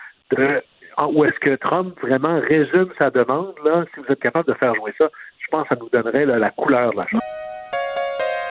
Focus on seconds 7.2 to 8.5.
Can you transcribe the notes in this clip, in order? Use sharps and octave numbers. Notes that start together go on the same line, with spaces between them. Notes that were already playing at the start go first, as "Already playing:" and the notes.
Already playing: D#5 F#5
C#5 F5
C#5 F5
C5 D#5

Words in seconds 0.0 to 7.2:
de où est-ce que Trump vraiment résume sa demande. Là, si vous êtes capable de faire jouer ça, je pense que ça nous donnerait la couleur de la chose.